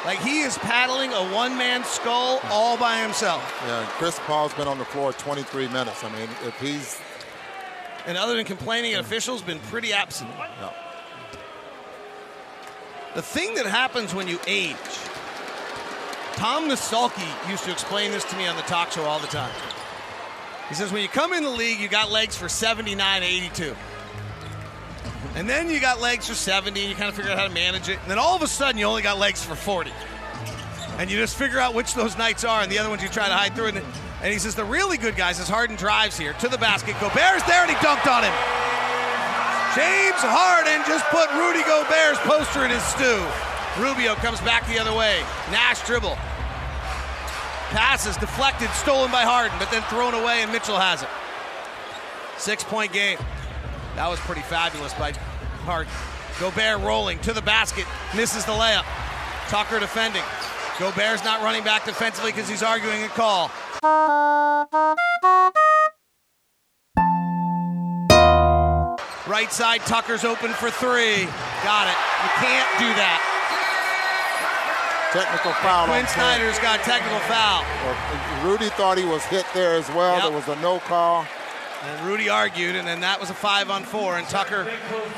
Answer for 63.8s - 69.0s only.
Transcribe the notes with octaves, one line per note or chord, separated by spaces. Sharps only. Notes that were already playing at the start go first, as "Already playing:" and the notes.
D#4
D4
D#4
F5
F#4
D#5
F3 C4 A5
D#2 B3 F4 D#5